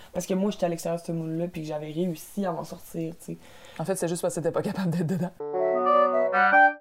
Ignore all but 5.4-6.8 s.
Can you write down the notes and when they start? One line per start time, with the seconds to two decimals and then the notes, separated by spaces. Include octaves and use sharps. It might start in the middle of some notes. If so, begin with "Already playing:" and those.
Already playing: D3
5.53 F#3
5.59 E5
5.72 B3
5.85 D5
5.92 F#3
6.12 B2 E5
6.32 G3 F#5
6.52 D4 G5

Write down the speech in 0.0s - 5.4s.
Parce que moi, j'étais à l'extérieur de ce moule-là puis que j'avais réussi à m'en sortir, tu sais. En fait, c'est juste parce que t'étais pas capable d'être dedans.